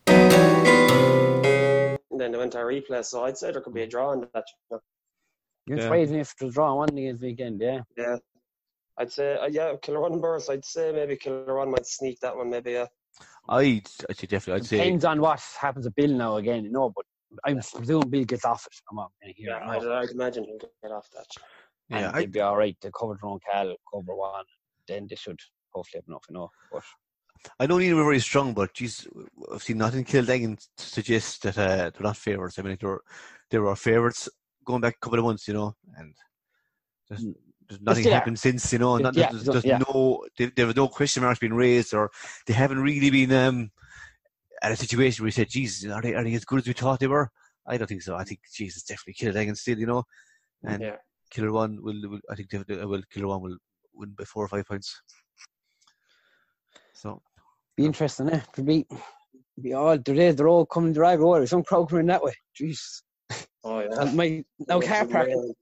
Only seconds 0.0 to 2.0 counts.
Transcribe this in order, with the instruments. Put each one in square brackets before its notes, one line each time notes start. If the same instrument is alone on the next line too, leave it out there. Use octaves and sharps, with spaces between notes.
[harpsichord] F#2 E3 B3 [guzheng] D#4
[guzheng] E3 G3 C#5 [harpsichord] F#4
[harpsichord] B3 F4 B4
[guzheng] C3
[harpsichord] C#3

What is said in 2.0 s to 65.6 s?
And then they went to a replay. So I'd say there could be a draw in that. you know. You're Yeah. surprised me if it was draw one against weekend, yeah. Yeah, I'd say, uh, yeah, Kilruane and Borris. I'd say maybe Kilruane might sneak that one. Maybe, yeah. I'd, I'd say definitely. I'd say Depends on what happens to Bill now again, you know, but I'm presuming Bill gets off it. I'm not going to Yeah. I'd. I'd imagine he'll get off that. And yeah, I, they'd be all right. They cover their own Cal, cover one. Then they should hopefully have enough, you know. But I know Nenagh were very strong, but geez, I've seen nothing Kiladangan suggest that uh, they're not favourites. I mean, they were they were our favourites going back a couple of months, you know, and there's, Mm. there's nothing still are. happened since, you know. Not, Yeah, there's, there's yeah. no there, there was no question marks being raised, or they haven't really been um, at a situation where you said, "Jesus, are they are they as good as we thought they were?" I don't think so. I think Jesus definitely Kiladangan still, you know, and Yeah. Kilruane will, will I think they, will Kilruane will win by four or five points. So be interesting, eh? Could be, be all they're, they're all coming drag over. Some crowd coming that way. Jeez. Oh yeah. And my now car park